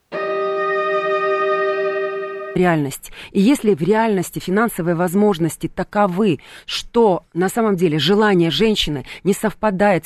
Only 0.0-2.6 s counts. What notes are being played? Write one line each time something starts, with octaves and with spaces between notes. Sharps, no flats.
G4 D#5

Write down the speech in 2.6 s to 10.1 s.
реальность. И если в реальности финансовые возможности таковы, что на самом деле желание женщины не совпадает